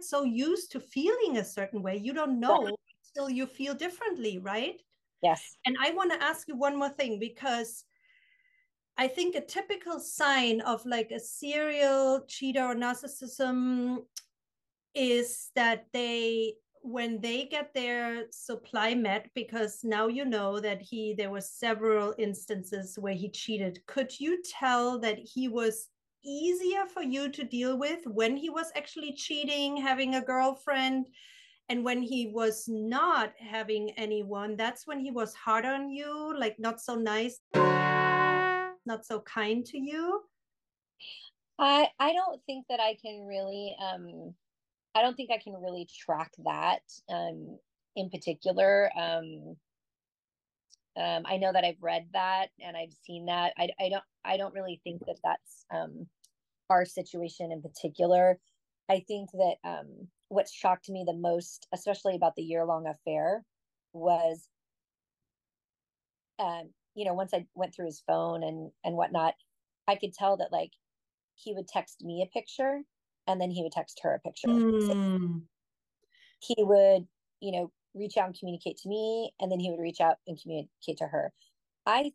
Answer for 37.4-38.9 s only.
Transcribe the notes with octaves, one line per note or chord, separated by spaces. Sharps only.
D3 F#3 F#4 C5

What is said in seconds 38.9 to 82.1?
not so kind to you? I i don't think that i can really um i don't think i can really track that um in particular. Um um i know that i've read that and i've seen that. I i don't i don't really think that that's um our situation in particular. I think that um what shocked me the most, especially about the year long affair, was, um, you know, once I went through his phone and and whatnot, I could tell that like he would text me a picture and then he would text her a picture. Mm. So hmm. he would, you know, reach out and communicate to me, and then he would reach out and communicate to her. I